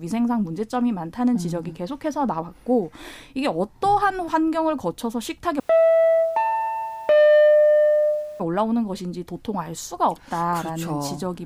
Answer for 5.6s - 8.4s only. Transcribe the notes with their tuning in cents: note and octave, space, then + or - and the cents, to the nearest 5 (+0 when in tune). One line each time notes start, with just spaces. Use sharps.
E5 -10
A5 +25
D5 +40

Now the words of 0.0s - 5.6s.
위생상 문제점이 많다는 지적이 음. 계속해서 나왔고 이게 어떠한 환경을 거쳐서 식탁에